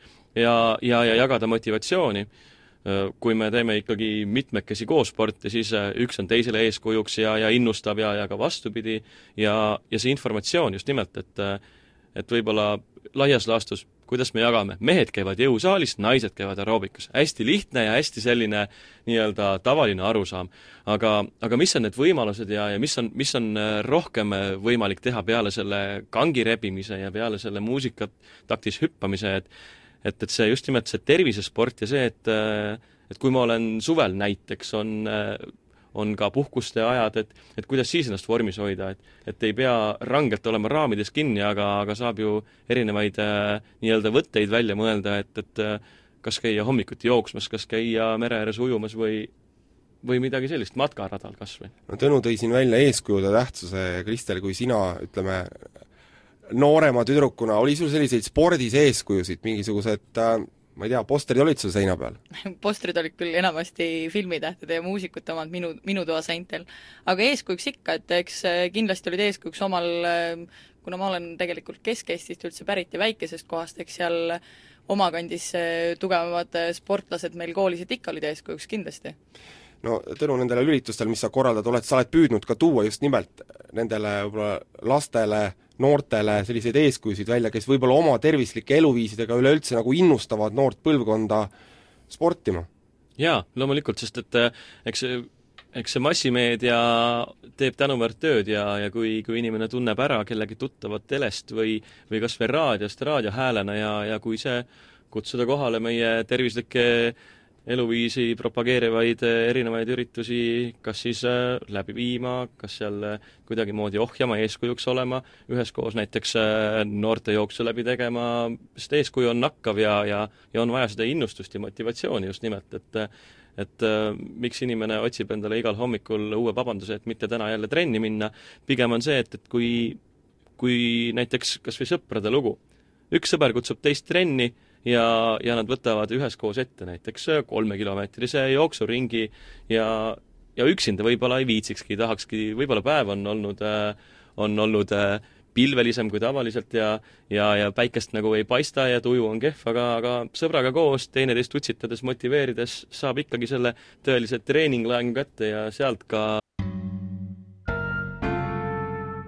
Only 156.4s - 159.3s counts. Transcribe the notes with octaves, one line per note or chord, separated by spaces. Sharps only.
G2 F#3
F#1 A2 A#4 E5 F6
F#1 C2 F#2 C#3 A3 F4 A4